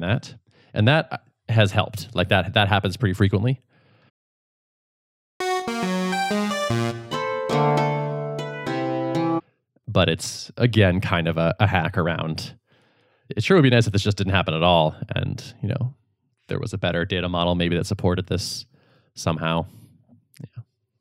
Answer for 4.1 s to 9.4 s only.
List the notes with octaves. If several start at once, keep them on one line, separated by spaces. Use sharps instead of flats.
F#4
A#3
F#3
G5
G#3
D5
A#2
A4 C5 B5
D3 A3 A#3
A3 A4
B4
C3 E4
E3